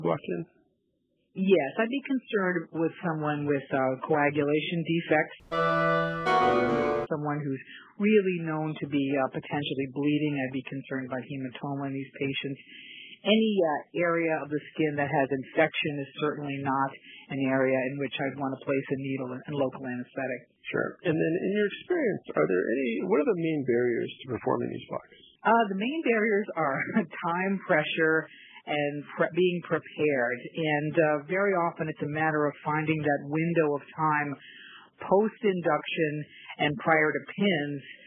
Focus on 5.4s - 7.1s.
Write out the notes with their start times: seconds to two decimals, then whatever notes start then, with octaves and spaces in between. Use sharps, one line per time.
5.52 E3 B4 D5 E5
6.26 A#3 B3 E4 F#4
6.41 D2 A#2 B3
6.68 A#2 D3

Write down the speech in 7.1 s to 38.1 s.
someone who's really known to be uh, potentially bleeding. I'd be concerned about hematoma in these patients any uh, area of the skin that has infection is certainly not an area in which I'd want to place a needle and local anesthetic. Sure. And then in your experience, are there any, what are the main barriers to performing these blocks? Uh, the main barriers are time pressure and pre- being prepared. And uh, very often it's a matter of finding that window of time post-induction and prior to pins